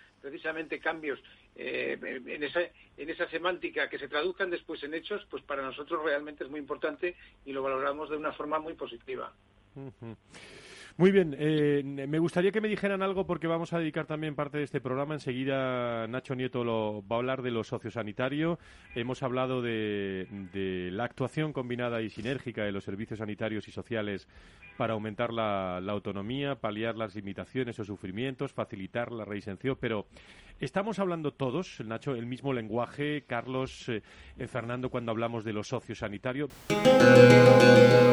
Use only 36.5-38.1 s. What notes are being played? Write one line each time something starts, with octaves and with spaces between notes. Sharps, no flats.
G#3
C4
B2
B2
G#3
C4
B2
B2
G#3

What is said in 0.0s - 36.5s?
precisamente cambios eh, en, esa, en esa semántica que se traduzcan después en hechos, pues para nosotros realmente es muy importante y lo valoramos de una forma muy positiva. Muy bien, eh, me gustaría que me dijeran algo porque vamos a dedicar también parte de este programa. Enseguida Nacho Nieto lo, va a hablar de lo sociosanitario. Hemos hablado de, la actuación combinada y sinérgica de los servicios sanitarios y sociales para aumentar la, autonomía, paliar las limitaciones o sufrimientos, facilitar la reinserción, pero estamos hablando todos, Nacho, el mismo lenguaje, Carlos, eh, eh, Fernando, cuando hablamos de lo sociosanitario.